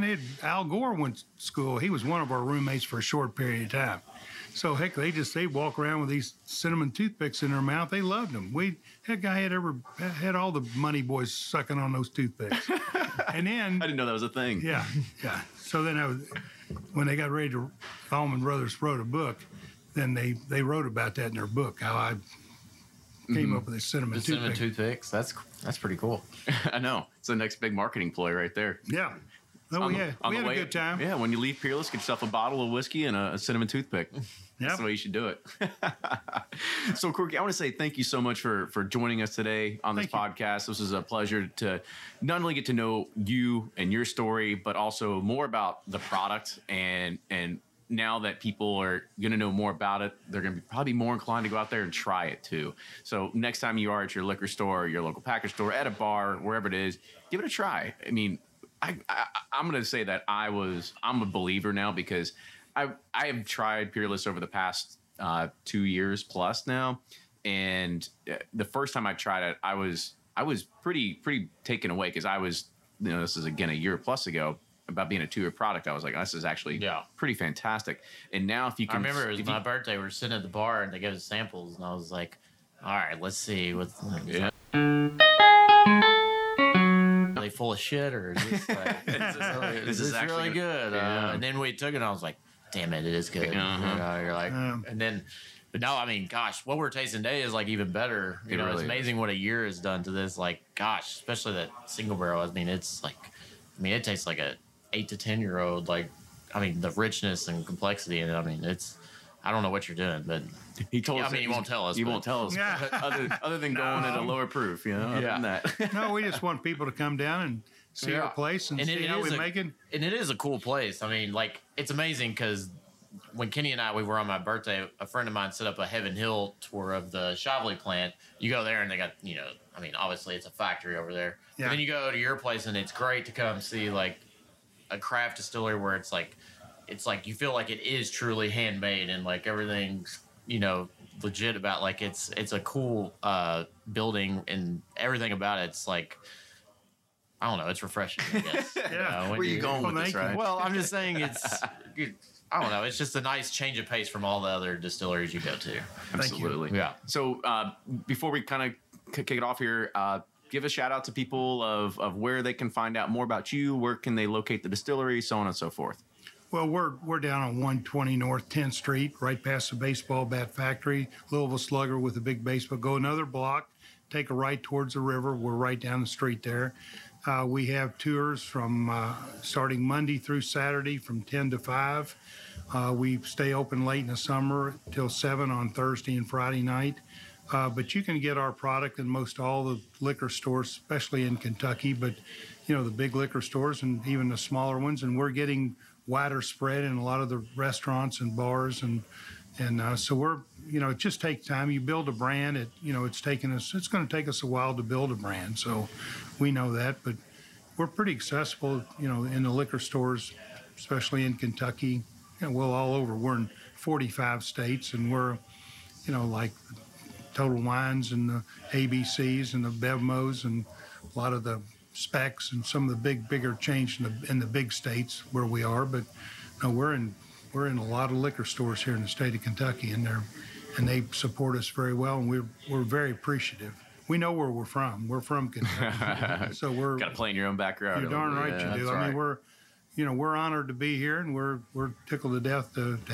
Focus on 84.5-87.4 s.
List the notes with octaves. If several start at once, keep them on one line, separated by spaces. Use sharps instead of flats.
D3
D#5
G#4
G#4
G#3
A4
C#4
F#3